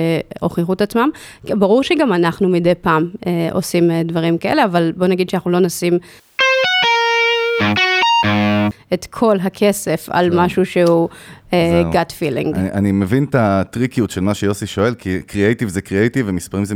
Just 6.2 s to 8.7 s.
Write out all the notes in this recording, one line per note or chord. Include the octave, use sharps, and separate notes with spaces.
C5
F#5
A#4
G#2
F#4
A#5
G#2